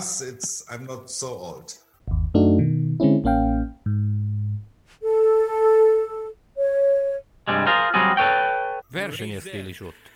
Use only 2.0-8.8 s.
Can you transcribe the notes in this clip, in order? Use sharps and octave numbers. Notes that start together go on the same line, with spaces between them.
G1 D#2
F#2 A3 D4 D#4 F#4
B2 D#3
D3 G#3 C4 C#4 E4
A1 A#3 C#4 F5 G5
G#2
A4
C#5
G2 C3 G3 G#3
F4 G#4 A#4 C5
F#3 G3 C4 F4 F#4 G#4
A4 B4 C#5 G5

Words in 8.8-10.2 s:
Versenyeztél is ott.